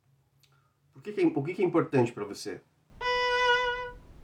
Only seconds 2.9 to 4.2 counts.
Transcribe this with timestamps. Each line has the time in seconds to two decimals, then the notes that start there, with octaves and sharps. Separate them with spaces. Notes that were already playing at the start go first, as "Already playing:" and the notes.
3.02 B4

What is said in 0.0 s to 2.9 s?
Por que, que, é, por que, que é importante para você?